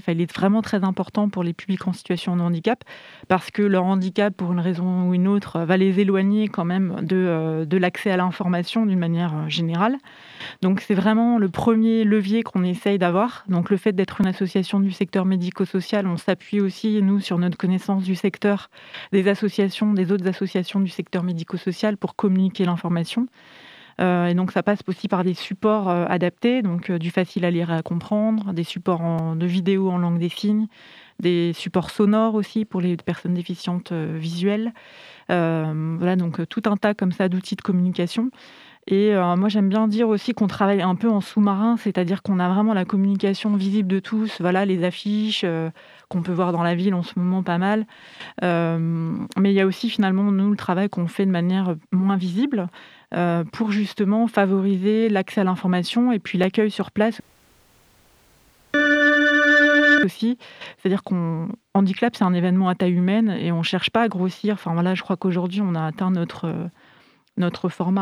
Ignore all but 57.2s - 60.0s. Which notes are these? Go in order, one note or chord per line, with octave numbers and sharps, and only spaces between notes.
D4 D5 F#6 A6